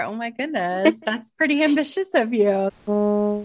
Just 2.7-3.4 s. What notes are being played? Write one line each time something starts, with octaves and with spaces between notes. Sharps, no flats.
G#3